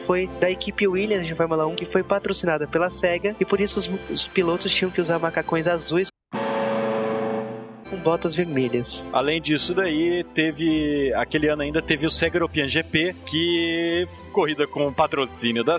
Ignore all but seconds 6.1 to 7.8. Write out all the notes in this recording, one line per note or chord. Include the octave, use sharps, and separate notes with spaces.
B2 A3 A4 A#4 C#5